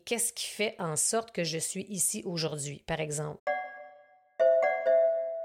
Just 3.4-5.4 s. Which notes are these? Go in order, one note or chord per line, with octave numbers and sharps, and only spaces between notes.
D5 F#5
C5 E5
D5 F#5
C5 E5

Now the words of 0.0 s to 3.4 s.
qu'est-ce qui fait en sorte que je suis ici aujourd'hui, par exemple.